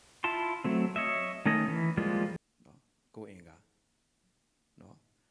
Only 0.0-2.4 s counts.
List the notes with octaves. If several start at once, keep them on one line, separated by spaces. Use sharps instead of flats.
E4 F4 A5 C6
F#3 A3 C4
C#5 D#5 E5
D#3 A3 C#4 D#5
E3
F3 G3 G#3 A#3 F4